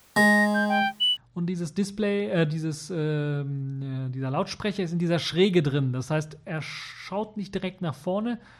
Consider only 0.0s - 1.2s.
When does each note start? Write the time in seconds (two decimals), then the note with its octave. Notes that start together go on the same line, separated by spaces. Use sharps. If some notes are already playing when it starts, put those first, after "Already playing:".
0.16 G#3 A#6
0.54 G6
0.69 G5
1.00 F#7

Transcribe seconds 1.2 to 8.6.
und dieses Display, äh, dieses, ähm, äh, dieser Lautsprecher ist in dieser Schräge drin. Das heißt, er schaut nicht direkt nach vorne,